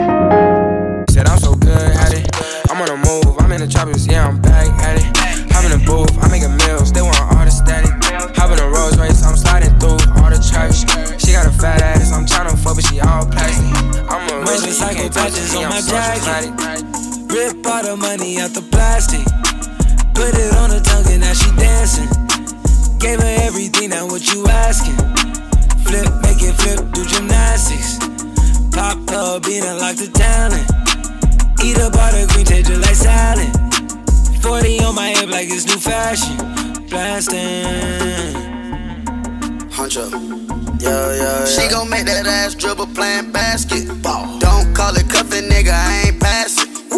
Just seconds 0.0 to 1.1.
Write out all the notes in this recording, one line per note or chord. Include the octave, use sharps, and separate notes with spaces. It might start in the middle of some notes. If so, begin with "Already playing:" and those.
Already playing: G#1 F4 F5
D#4 D#5
F#2 F3
G#4 G#5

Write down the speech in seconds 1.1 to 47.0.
Said I'm so good at it. I'm on a move. I'm in the tropics. Yeah, I'm back at it. Hop in the booth. I'm making meals. They want all the static. Hop in the Rolls Royce. I'm sliding through all the traffic. She got a fat ass. I'm tryna fuck, but she all plastic. I'm a rich nigga. You can't touch patches on my jacket. Rip all the money out the plastic. Put it on her tongue and now she dancing. Gave her everything, now what you asking? Flip, make it flip, do gymnastics. Pop up, being unlocked the talent. Eat up all the green, taste just like salad. 40 on my hip like it's new fashion. Blasting. Hunch up. Yeah, yeah, She gon' make that ass dribble playing basketball. Don't call it cuffin', nigga, I ain't passing.